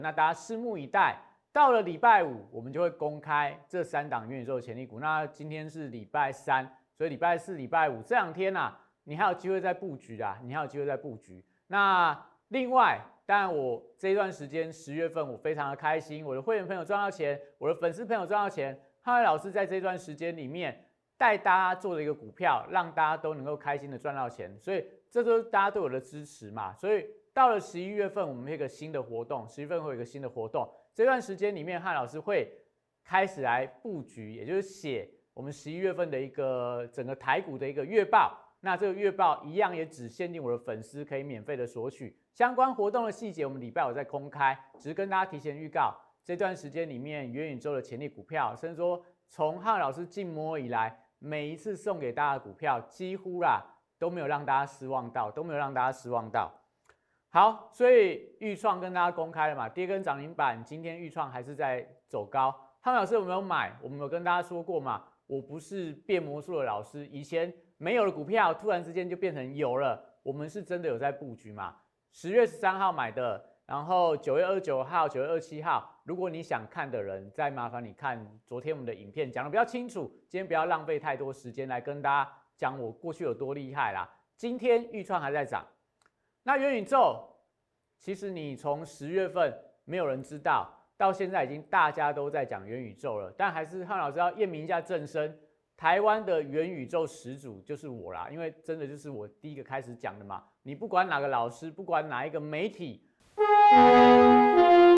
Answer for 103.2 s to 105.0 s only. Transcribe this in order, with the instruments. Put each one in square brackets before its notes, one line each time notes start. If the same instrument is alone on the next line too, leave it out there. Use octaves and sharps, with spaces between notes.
[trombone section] G#4
[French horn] B3
F4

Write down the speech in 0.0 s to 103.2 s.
那大家拭目以待，到了礼拜五，我们就会公开这三档元宇宙潜力股。那今天是礼拜三，所以礼拜四、礼拜五这两天呐，你还有机会在布局啊！你还有机会在布局。那另外，当然我这一段时间十月份我非常的开心，我的会员朋友赚到钱，我的粉丝朋友赚到钱。汉伟老师在这段时间里面。带大家做的一个股票，让大家都能够开心的赚到钱，所以这都是大家对我的支持嘛。所以到了十一月份，我们有一个新的活动，十一月份会有一个新的活动。这段时间里面，汉老师会开始来布局，也就是写我们十一月份的一个整个台股的一个月报。那这个月报一样也只限定我的粉丝可以免费的索取。相关活动的细节，我们礼拜五再公开，只是跟大家提前预告。这段时间里面，元宇宙的潜力股票，甚至说从汉老师进摸以来。每一次送给大家的股票，几乎啦都没有让大家失望到，都没有让大家失望到。好，所以预创跟大家公开了嘛，跌跟涨停板，今天预创还是在走高。汤老师有没有买？我们有跟大家说过嘛，我不是变魔术的老师，以前没有的股票，突然之间就变成有了，我们是真的有在布局嘛。十月十三号买的。然后九月二十九号、九月二十七号，如果你想看的人，再麻烦你看昨天我们的影片，讲的比较清楚。今天不要浪费太多时间来跟大家讲我过去有多厉害啦。今天预创还在涨，那元宇宙，其实你从十月份没有人知道，到现在已经大家都在讲元宇宙了。但还是汉老师要验明一下正身，台湾的元宇宙始祖就是我啦，因为真的就是我第一个开始讲的嘛。你不管哪个老师，不管哪一个媒体。